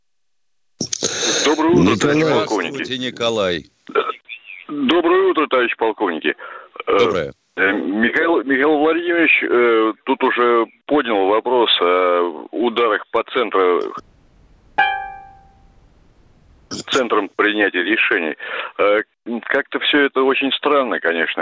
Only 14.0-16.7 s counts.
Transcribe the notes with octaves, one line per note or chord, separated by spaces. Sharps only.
G5 G#5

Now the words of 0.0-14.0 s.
Доброе утро, Николай. Здравствуйте, Николай. Доброе утро, товарищ полковники. Э, Доброе. э, Михаил, Михаил Владимирович э, тут уже поднял вопрос о ударах по центру,